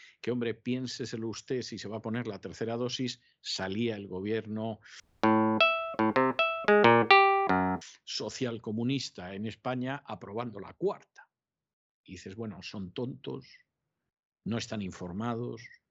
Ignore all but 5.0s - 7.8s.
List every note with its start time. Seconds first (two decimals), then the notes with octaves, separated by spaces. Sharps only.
5.23 A2
5.61 E5
5.99 A2
6.16 C3
6.39 E5
6.68 G#3
6.84 A#2
7.11 G4
7.49 F#2